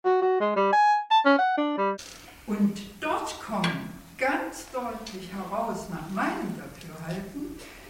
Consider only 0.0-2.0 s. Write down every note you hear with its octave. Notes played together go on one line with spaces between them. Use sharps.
F#4
F#4
G#3
G3
G#5
A5
C#4
F#5
D4
G3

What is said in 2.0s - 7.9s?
Und dort kommen ganz deutlich heraus, nach meinem Dafürhalten,